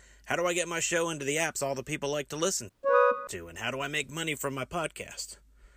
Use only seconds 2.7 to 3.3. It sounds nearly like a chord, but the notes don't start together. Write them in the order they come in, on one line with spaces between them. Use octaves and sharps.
C#5 B4 D#6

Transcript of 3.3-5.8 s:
to? And how do I make money from my podcast?